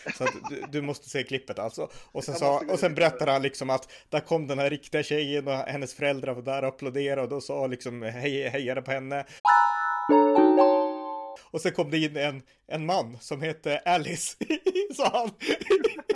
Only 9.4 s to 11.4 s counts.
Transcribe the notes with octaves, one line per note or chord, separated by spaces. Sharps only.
G#5 A#5 B5 E6 F#6 A6
D4 A4 C#5 A#5
D#4 F#4 G5 A5
C#5 G5 A5 C6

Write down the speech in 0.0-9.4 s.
Så att du, du måste se klippet alltså. Och sen, sa, och sen berättade han liksom att där kom den här riktiga tjejen och hennes föräldrar var där och applåderade och då sa liksom hej, hejade på henne.